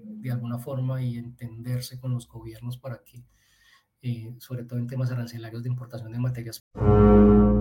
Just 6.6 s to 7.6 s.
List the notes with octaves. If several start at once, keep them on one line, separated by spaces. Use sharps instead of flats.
A#1 G#2